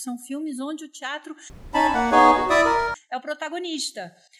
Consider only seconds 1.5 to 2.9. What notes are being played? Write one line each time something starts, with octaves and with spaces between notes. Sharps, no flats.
C#4 D#4 A5 B5
A#3 F#5
B3 D#4 G#4 C#5
F#4
E4 D5 E5 D#6
A#4